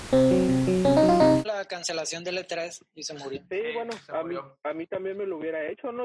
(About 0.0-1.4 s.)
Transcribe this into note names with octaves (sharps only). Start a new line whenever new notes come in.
C3 C4
F#3
C3
F#3
C3 C#4
D#4
F#3
F4
C3 D#4